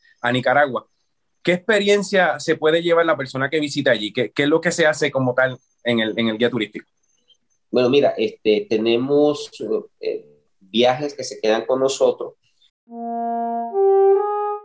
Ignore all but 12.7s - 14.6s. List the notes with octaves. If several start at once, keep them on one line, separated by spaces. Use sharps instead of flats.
A#3
G4
G#4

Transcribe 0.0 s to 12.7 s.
a Nicaragua. ¿Qué experiencia se puede llevar la persona que visita allí? ¿Qué, es lo que se hace como tal en el, en el guía turístico? Bueno, mira, este, tenemos eh, viajes que se quedan con nosotros,